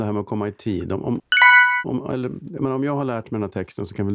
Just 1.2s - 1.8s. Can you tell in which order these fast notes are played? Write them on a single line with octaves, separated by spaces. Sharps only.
F#6 C#7 B5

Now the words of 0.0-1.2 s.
här med att komma i tid. Om, om,